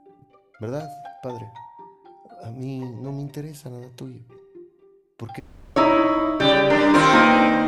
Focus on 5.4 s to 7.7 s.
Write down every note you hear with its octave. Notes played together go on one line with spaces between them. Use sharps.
D#4 E4 C#5
C#3 G3 G4
G3 D4 A#4
D#3 C4 F4 A#4
A#3 D#4 B4